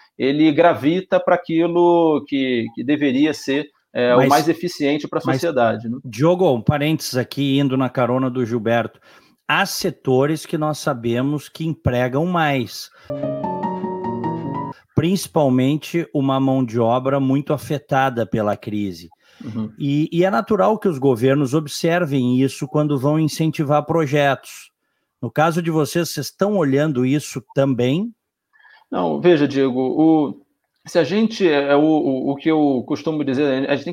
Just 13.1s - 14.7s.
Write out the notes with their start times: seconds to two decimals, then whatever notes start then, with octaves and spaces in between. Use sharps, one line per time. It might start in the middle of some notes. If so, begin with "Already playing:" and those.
Already playing: C#3 D5
13.23 C#3 D#5
13.43 F#3 A5
13.63 F#3 A#5
13.83 F#3 A#5
14.04 A#2 A#5
14.24 E3 A#5
14.45 C#3
14.54 B5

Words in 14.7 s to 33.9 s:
principalmente uma mão de obra muito afetada pela crise. Uhum. E, e, é natural que os governos observem isso quando vão incentivar projetos. No caso de vocês, vocês estão olhando isso também? Não, veja, Diego, o, se a gente, é, é o, o, o, que eu costumo dizer, a gente tem